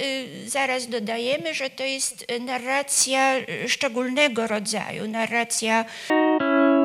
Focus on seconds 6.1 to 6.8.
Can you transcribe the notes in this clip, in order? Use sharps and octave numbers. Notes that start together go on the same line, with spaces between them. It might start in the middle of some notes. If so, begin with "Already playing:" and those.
Already playing: D#4 F#4
C#4 E4